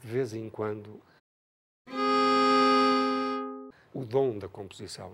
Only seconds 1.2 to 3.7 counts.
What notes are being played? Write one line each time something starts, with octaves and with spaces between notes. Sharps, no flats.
C4 G#4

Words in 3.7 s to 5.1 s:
o dom da composição.